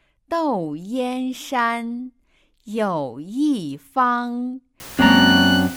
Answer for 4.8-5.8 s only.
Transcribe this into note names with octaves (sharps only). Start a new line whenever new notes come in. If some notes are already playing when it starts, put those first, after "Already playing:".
F#2 G#3 A#3 C4 D4 A#5 F#6